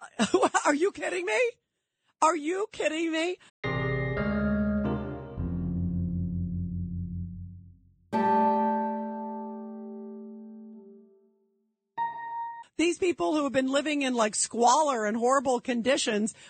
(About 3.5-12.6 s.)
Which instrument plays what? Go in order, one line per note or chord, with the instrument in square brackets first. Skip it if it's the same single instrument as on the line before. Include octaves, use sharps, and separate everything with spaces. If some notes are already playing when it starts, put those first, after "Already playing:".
[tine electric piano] A1 C3 G#4 D5 A#6 C7
D2 G#3 C#5 D#5 F6
C3 D4 F4 A#4
[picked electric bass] F#1 F2
[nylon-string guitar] G3 A3 G4 A5
[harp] A#5